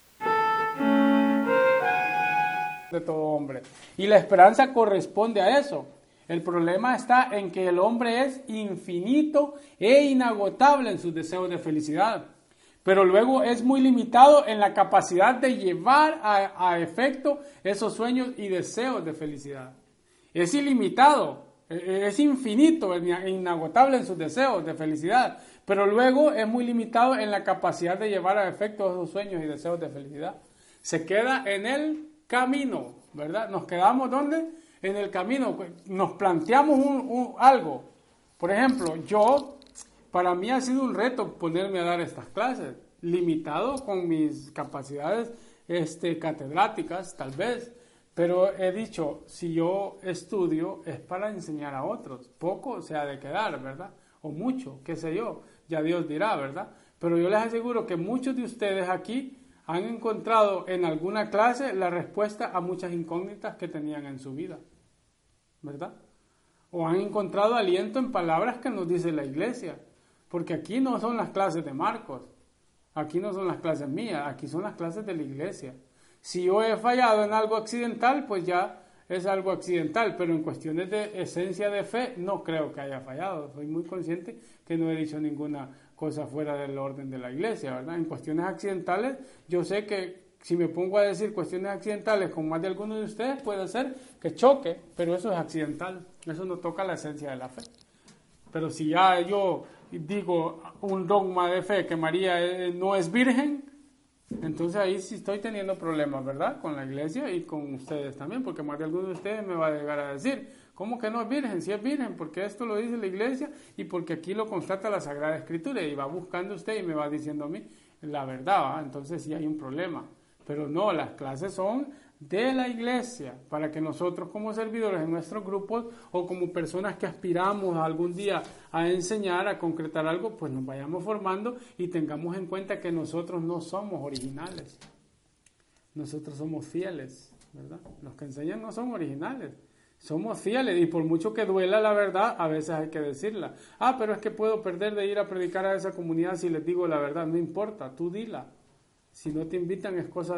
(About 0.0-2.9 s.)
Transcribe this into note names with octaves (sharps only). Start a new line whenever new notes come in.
A4
A3 C#4
A#4 C5
F#5 G#5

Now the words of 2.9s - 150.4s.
de todo hombre. Y la esperanza corresponde a eso. El problema está en que el hombre es infinito e inagotable en sus deseos de felicidad, pero luego es muy limitado en la capacidad de llevar a, efecto esos sueños y deseos de felicidad. Es ilimitado, e, e, es infinito e inagotable en sus deseos de felicidad, pero luego es muy limitado en la capacidad de llevar a efecto esos sueños y deseos de felicidad. Se queda en el camino, ¿verdad? Nos quedamos donde? en el camino, nos planteamos un, algo. Por ejemplo, yo, para mí ha sido un reto ponerme a dar estas clases, limitado con mis capacidades este, catedráticas, tal vez. Pero he dicho, si yo estudio es para enseñar a otros. Poco se ha de quedar, ¿verdad? O mucho, qué sé yo. Ya Dios dirá, ¿verdad? Pero yo les aseguro que muchos de ustedes aquí han encontrado en alguna clase la respuesta a muchas incógnitas que tenían en su vida. ¿verdad? O han encontrado aliento en palabras que nos dice la iglesia. Porque aquí no son las clases de Marcos, aquí no son las clases mías, aquí son las clases de la iglesia. Si yo he fallado en algo accidental, pues ya es algo accidental, pero en cuestiones de esencia de fe no creo que haya fallado. Soy muy consciente que no he dicho ninguna cosa fuera del orden de la iglesia, ¿verdad? En cuestiones accidentales yo sé que si me pongo a decir cuestiones accidentales con más de algunos de ustedes, puede ser que choque, pero eso es accidental, eso no toca la esencia de la fe. Pero si ya yo digo un dogma de fe que María eh, no es virgen, entonces ahí sí estoy teniendo problemas, ¿verdad? Con la iglesia y con ustedes también, porque más de algunos de ustedes me va a llegar a decir, ¿cómo que no es virgen? Si es virgen, porque esto lo dice la iglesia y porque aquí lo constata la Sagrada Escritura y va buscando usted y me va diciendo a mí la verdad, entonces sí hay un problema. Pero no, las clases son de la iglesia, para que nosotros como servidores en nuestros grupos o como personas que aspiramos algún día a enseñar, a concretar algo, pues nos vayamos formando y tengamos en cuenta que nosotros no somos originales. Nosotros somos fieles, ¿verdad? Los que enseñan no son originales. Somos fieles y por mucho que duela la verdad, a veces hay que decirla. Ah, pero es que puedo perder de ir a predicar a esa comunidad si les digo la verdad. No importa, tú dila. Si no te invitan es cosa